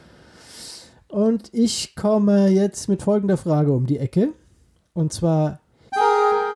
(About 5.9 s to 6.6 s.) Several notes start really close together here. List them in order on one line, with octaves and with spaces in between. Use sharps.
G5 G#4 A#4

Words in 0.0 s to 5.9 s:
Und ich komme jetzt mit folgender Frage um die Ecke. Und zwar